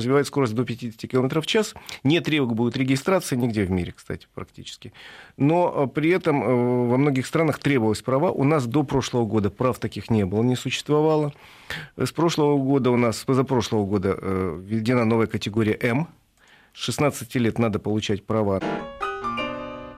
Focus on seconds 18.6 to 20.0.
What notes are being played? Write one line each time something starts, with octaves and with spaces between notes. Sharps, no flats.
D#3 E3 G3 A3 A#3
C#5
G4 D#6 F#6
A#2 D6
B2 D4 C5 D7 F7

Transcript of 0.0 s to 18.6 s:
развивает скорость до 50 км в час. Не требует регистрации нигде в мире, кстати, практически. Но при этом во многих странах требовалось права. У нас до прошлого года прав таких не было, не существовало. С прошлого года у нас, с позапрошлого года э, введена новая категория М. С 16 лет надо получать права